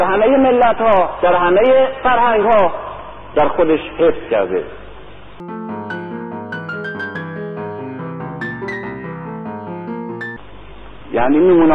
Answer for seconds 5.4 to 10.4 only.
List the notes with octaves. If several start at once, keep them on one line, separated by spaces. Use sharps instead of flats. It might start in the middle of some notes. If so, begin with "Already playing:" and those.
Already playing: F3
A3
G#2
F3 F#6
A#3
G#2
E3 F#6
G#3 F6
G6
G2 G6
E3 G#6
G#3
G#2
C3
E3
C#2
A#2 A6
G3
B6
A#6
C2
E3
A3
G#2
F3
A#3
A#2
A6